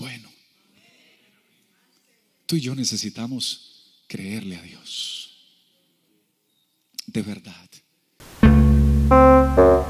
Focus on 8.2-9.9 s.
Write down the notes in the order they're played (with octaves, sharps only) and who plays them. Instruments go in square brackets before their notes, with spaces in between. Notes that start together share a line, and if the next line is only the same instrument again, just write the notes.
[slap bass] C#2 A3
[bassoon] C4
F#2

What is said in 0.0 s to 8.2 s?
bueno. Tú y yo necesitamos creerle a Dios. De verdad.